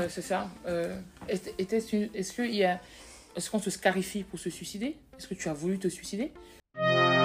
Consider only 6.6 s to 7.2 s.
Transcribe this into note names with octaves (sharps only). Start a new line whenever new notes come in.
C3 F3 D#5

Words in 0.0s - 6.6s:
Euh, c'est ça. Euh, est- Est-ce qu'il y a... Est-ce qu'on se scarifie pour se suicider? Est-ce que tu as voulu te suicider?